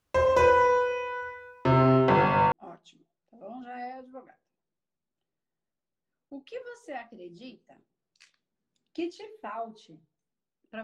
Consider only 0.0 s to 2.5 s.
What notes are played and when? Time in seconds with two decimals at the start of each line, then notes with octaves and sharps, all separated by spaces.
0.14 C5
0.36 B4
1.65 C3
2.08 G1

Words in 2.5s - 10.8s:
ótimo. Então já é advogado. O que você acredita que te falte para